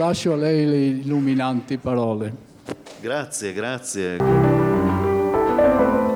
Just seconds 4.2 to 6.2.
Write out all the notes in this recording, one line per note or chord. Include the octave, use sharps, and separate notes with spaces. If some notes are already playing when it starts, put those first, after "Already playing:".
Already playing: C2 G4
E3
D4
G3
F#2
G3
G4
D4
E4 A4
B3
D5
C4 C5
A3 B4